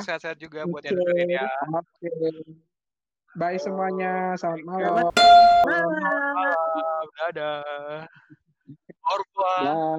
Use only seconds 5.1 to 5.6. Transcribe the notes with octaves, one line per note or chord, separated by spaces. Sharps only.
F5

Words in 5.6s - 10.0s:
malam. Malam, dadah. Au revoir.